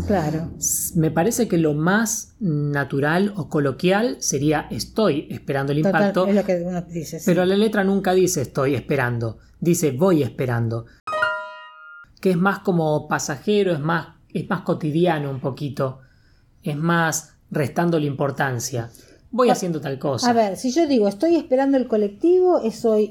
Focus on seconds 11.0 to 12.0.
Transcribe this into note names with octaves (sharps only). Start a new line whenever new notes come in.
D#5 B5 D#6 F6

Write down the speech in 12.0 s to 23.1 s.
que es más como pasajero, es más, es más cotidiano un poquito, es más restando la importancia. Voy haciendo tal cosa. A ver, si yo digo estoy esperando el colectivo, ¿eso